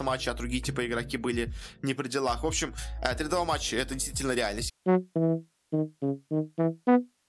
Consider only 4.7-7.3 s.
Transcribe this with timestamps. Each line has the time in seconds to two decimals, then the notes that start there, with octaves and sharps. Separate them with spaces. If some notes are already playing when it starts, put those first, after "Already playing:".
4.87 F#3
5.16 E3
5.73 D#3
6.02 C#3
6.31 D#3
6.59 E3
6.87 B3